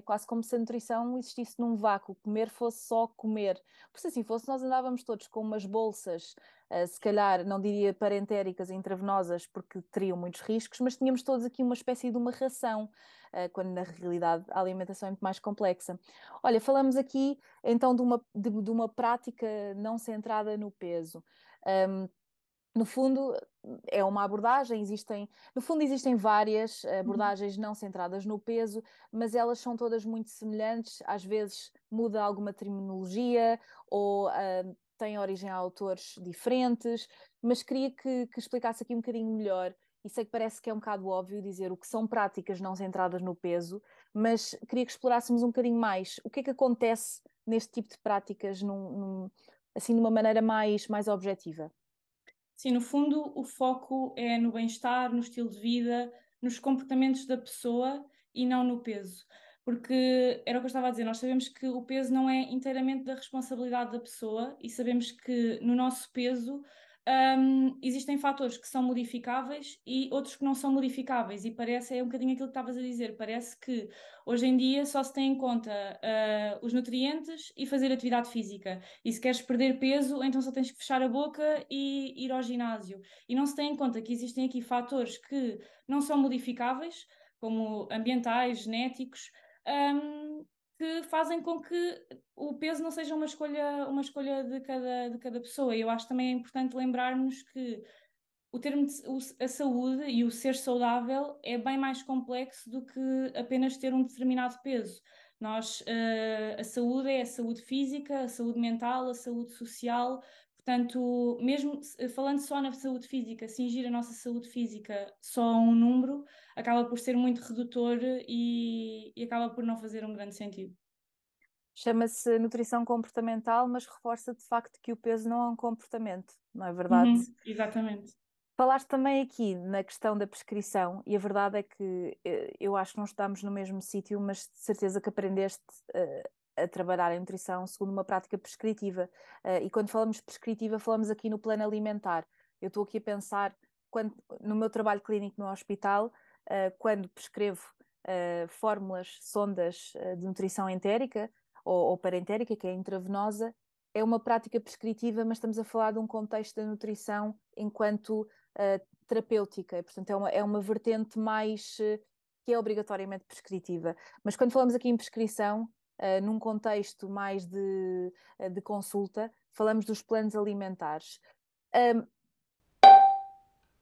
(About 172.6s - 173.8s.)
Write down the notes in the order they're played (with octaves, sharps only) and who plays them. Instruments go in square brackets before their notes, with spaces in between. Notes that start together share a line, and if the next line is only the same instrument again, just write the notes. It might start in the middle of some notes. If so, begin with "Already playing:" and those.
[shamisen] G5